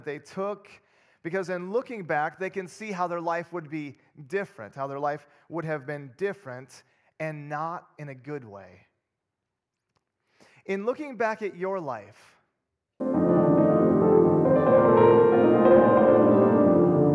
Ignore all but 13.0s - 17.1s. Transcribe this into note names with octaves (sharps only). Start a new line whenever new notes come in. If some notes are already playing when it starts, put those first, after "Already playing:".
Already playing: A3 C4 D4 F4
F2 D#4
D4
D#3
D4
A3 D#4
F4
C4 G4
G4
F2 A4
D#3
C4 C5
D5
A#2 C5
A#4
A#2 A4
A#4
A3
C4 F4
D#4
A#2 F4
C5
A#2 D5
C5
A3 C5
D4
G3 D#4
A#3 D4
F2
D3